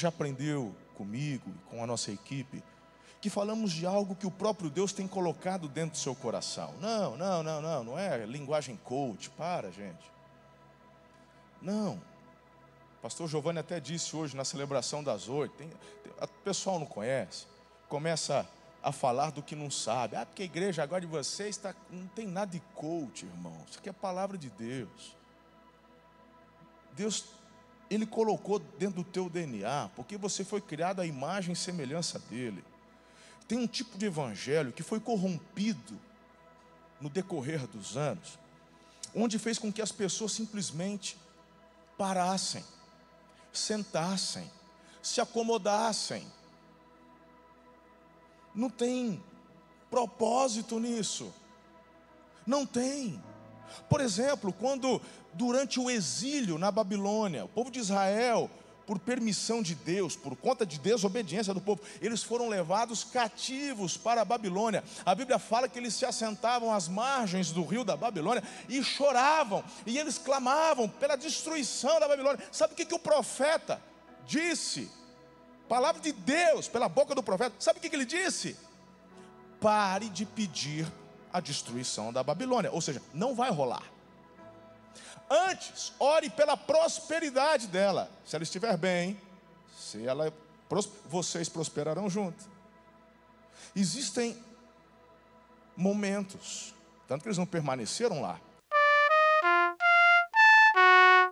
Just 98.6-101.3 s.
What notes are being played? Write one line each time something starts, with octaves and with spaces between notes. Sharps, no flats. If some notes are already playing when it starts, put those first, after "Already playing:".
D5
D#5
F4
F5
A5
F#4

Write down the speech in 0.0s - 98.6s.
já aprendeu comigo e com a nossa equipe que falamos de algo que o próprio Deus tem colocado dentro do seu coração. Não, não, não, não, não é linguagem coach, para, gente. Não. Pastor Giovanni até disse hoje na celebração das oito, o pessoal não conhece, começa a falar do que não sabe. Ah, porque a igreja agora de vocês está, não tem nada de coach, irmão. Isso aqui é a palavra de Deus. Deus, Ele colocou dentro do teu DNA, porque você foi criado à imagem e semelhança dEle. Tem um tipo de evangelho que foi corrompido no decorrer dos anos, onde fez com que as pessoas simplesmente parassem, sentassem, se acomodassem. Não tem propósito nisso. Não tem. Por exemplo, quando durante o exílio na Babilônia, o povo de Israel, por permissão de Deus, por conta de desobediência do povo, eles foram levados cativos para a Babilônia. A Bíblia fala que eles se assentavam às margens do rio da Babilônia e choravam, e eles clamavam pela destruição da Babilônia. Sabe o que, que o profeta disse? Palavra de Deus, pela boca do profeta, sabe o que, ele disse? Pare de pedir a destruição da Babilônia. Ou seja, não vai rolar. Antes, ore pela prosperidade dela. Se ela estiver bem, se ela vocês prosperarão junto. Existem momentos, tanto que eles não permaneceram lá,